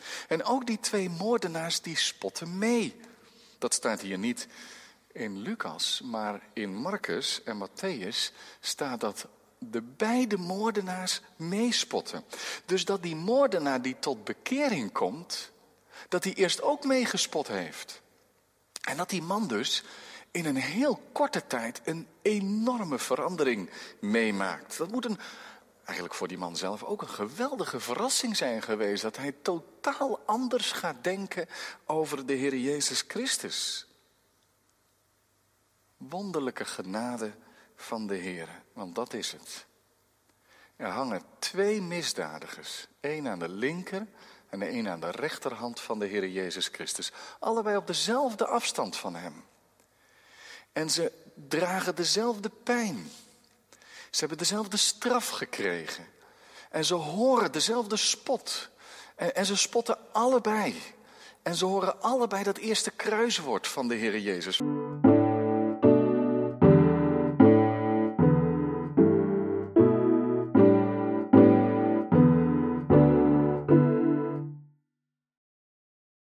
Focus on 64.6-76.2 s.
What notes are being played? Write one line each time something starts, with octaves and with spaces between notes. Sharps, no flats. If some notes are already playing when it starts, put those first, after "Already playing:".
Already playing: D3 B3
A2 A3 D4
B2 A3 D4
E2 D3 G3 D4
A2 A3 D4
E2 D3 B3
G2 E3 A3
B2 A3 E4
A2 G3 D4
A2 G3 B3 D4
E2 D3 B3
D2 D3 B3 D4
D3 B3 E4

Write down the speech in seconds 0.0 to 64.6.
En ook die twee moordenaars die spotten mee. Dat staat hier niet in Lucas, maar in Marcus en Matthäus staat dat de beide moordenaars meespotten. Dus dat die moordenaar die tot bekering komt, dat hij eerst ook meegespot heeft. En dat die man dus in een heel korte tijd een enorme verandering meemaakt. Dat moet een, eigenlijk voor die man zelf ook een geweldige verrassing zijn geweest. Dat hij totaal anders gaat denken over de Heer Jezus Christus wonderlijke genade van de Heer. Want dat is het. Er hangen twee misdadigers. één aan de linker en de een aan de rechterhand van de Heer Jezus Christus. Allebei op dezelfde afstand van Hem. En ze dragen dezelfde pijn. Ze hebben dezelfde straf gekregen. En ze horen dezelfde spot. En ze spotten allebei. En ze horen allebei dat eerste kruiswoord van de Heer Jezus.